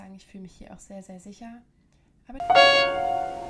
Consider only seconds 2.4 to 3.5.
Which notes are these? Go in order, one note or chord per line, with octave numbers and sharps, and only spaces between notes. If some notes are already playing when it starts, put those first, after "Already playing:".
Already playing: F5
F#5
C#5 F5